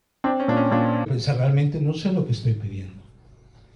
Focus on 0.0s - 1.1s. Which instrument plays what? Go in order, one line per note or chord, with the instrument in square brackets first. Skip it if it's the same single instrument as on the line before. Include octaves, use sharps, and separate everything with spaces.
[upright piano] C4 [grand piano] D4
[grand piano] C#4
[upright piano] A#2 [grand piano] D4
[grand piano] C#4
[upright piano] A#2 [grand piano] D4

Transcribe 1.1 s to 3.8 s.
pensar realmente, no sé lo que estoy pidiendo.